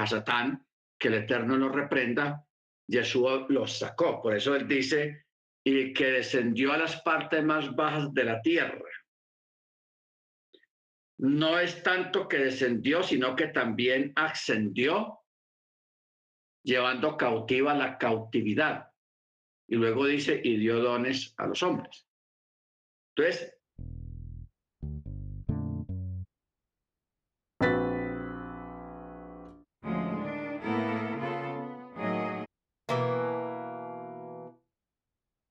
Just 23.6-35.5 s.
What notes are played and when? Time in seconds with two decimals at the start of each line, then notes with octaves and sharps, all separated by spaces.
23.79 E1
24.83 D2
25.06 G1
25.49 F2 A#2 D3 A3
25.89 F#2
27.61 A#1 C4 F#4 B4 A6 B6
29.84 D2 A2 F3 G#3 C#4
30.18 D#3 D4
30.62 A2 A#3 B3 E4 A4 A#4
31.17 C#3 B3 F4 A4
31.56 B3
31.96 A2 D#3 F#3 A#3 G#4 D#5
32.89 B2 E3 A#3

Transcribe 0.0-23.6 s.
Hasatán, que el Eterno nos reprenda, Yeshua los sacó. Por eso él dice, y que descendió a las partes más bajas de la tierra. No es tanto que descendió, sino que también ascendió llevando cautiva la cautividad. Y luego dice, y dio dones a los hombres. Entonces,